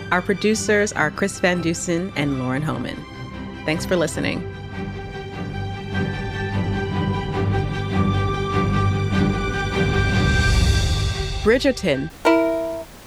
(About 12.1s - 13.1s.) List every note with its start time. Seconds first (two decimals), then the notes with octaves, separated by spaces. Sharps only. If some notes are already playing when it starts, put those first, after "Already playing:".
12.25 E4 A#4